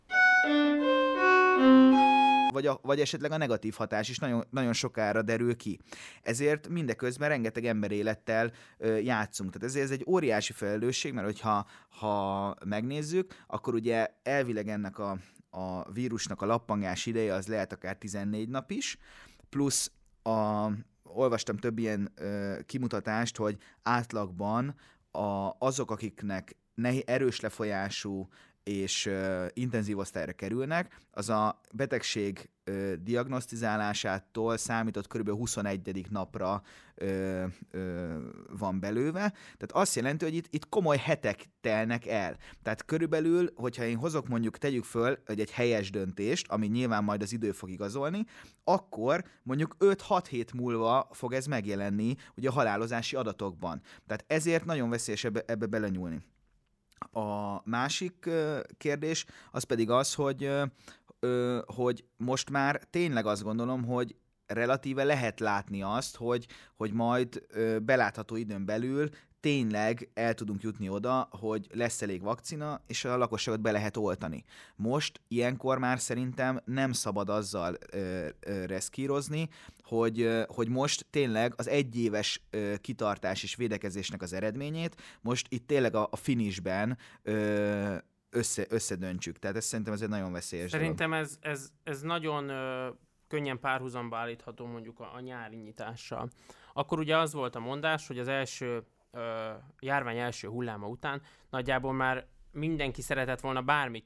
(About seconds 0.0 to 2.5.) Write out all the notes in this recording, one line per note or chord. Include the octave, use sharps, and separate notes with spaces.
F#5
D4
C5
F#4
C4
G#5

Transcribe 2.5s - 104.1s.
vagy, a, vagy esetleg a negatív hatás is nagyon, nagyon sokára derül ki. Ezért mindeközben rengeteg emberélettel ö, játszunk. Tehát ezért ez egy óriási felelősség, mert hogyha ha megnézzük, akkor ugye elvileg ennek a, a vírusnak a lappangás ideje az lehet akár 14 nap is, plusz a, olvastam több ilyen ö, kimutatást, hogy átlagban a, azok, akiknek nehi, erős lefolyású és ö, intenzív osztályra kerülnek, az a betegség ö, diagnosztizálásától számított kb. 21. napra ö, ö, van belőve. Tehát azt jelenti, hogy itt, itt komoly hetek telnek el. Tehát körülbelül, hogyha én hozok mondjuk, tegyük föl, hogy egy helyes döntést, ami nyilván majd az idő fog igazolni, akkor mondjuk 5-6 hét múlva fog ez megjelenni ugye a halálozási adatokban. Tehát ezért nagyon veszélyes ebbe, ebbe belenyúlni. A másik kérdés az pedig az, hogy, hogy most már tényleg azt gondolom, hogy relatíve lehet látni azt, hogy, hogy majd belátható időn belül tényleg el tudunk jutni oda, hogy lesz elég vakcina, és a lakosságot be lehet oltani. Most ilyenkor már szerintem nem szabad azzal ö, ö, reszkírozni, hogy, ö, hogy most tényleg az egyéves ö, kitartás és védekezésnek az eredményét most itt tényleg a, a finishben ö, össze, összedöntsük. Tehát ez szerintem ez egy nagyon veszélyes Szerintem ez, ez, ez nagyon ö, könnyen párhuzamba állítható mondjuk a, a nyári nyitással. Akkor ugye az volt a mondás, hogy az első ö, járvány első hulláma után nagyjából már mindenki szeretett volna bármit